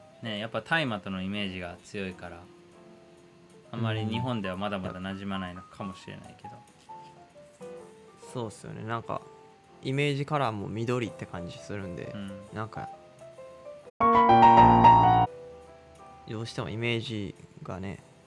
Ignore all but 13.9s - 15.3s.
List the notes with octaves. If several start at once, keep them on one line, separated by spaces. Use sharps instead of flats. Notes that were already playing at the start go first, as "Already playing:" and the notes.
A#3 C#6
B5
A#2 G5
A#5
A#1 A#5
A#1 A#5
F#5